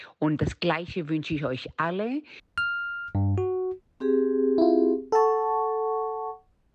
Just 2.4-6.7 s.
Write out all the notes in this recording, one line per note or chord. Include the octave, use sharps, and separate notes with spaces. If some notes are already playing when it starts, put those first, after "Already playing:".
F6
G2
F#4
C4 G4 G#4
E4 F4
A4 F#5 A5 C#6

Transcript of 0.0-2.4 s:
und das Gleiche wünsche ich euch alle.